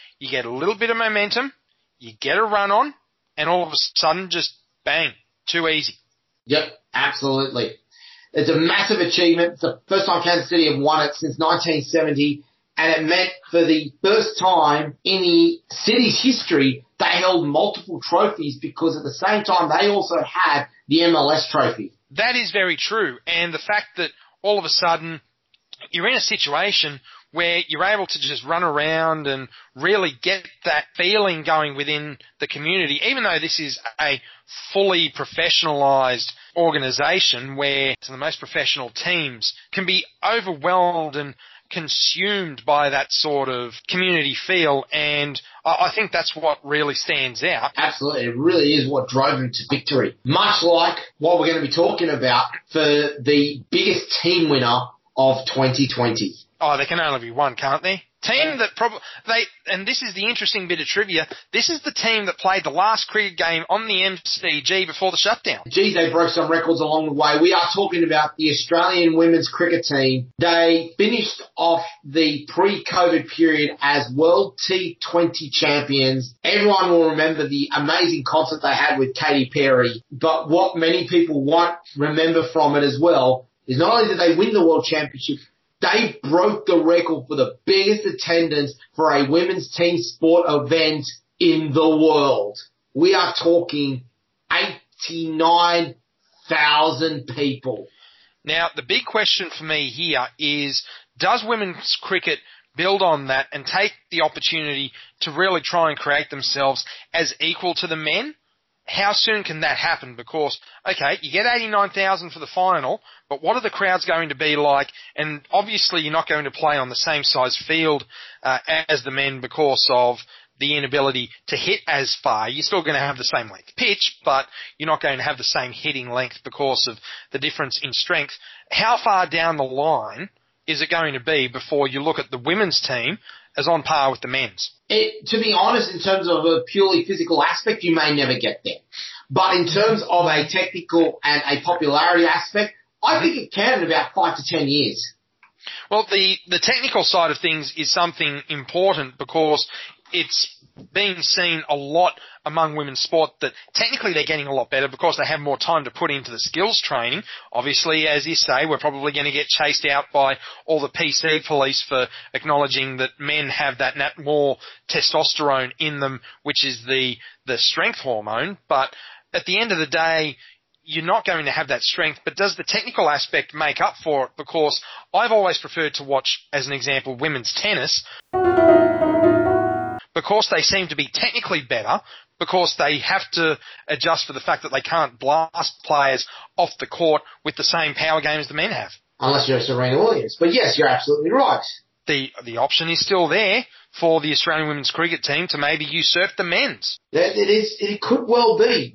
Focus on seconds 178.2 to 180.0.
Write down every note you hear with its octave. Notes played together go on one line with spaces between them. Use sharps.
F#4
F4
E4
D#4 F4
D#4
E4
D#4 F4
E4 F#4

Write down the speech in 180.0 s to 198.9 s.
because they seem to be technically better, because they have to adjust for the fact that they can't blast players off the court with the same power game as the men have. Unless you're Serena Williams. But yes, you're absolutely right. The, the option is still there for the Australian women's cricket team to maybe usurp the men's. It is, it could well be.